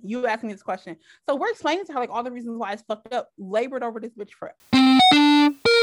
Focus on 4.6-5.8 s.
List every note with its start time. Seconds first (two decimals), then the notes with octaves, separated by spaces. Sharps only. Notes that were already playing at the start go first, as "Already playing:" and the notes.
4.74 C4
4.99 F#5
5.11 D4
5.66 A#4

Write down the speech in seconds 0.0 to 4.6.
you asking me this question. So we're explaining to her like all the reasons why it's fucked up, labored over this bitch for